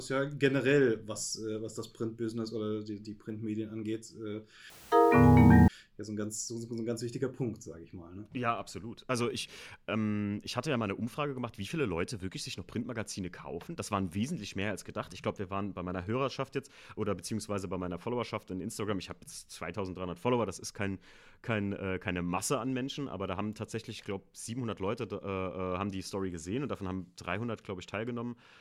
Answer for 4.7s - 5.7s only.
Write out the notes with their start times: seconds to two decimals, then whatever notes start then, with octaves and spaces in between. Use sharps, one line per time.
4.92 E4 G#4 A#4 F5 A#5 D#6
5.11 E2 A2 D3 B3 A#6
5.23 G#5
5.37 D#3 F#3 A3 A#3 D#4
5.50 E2 F#3 A#6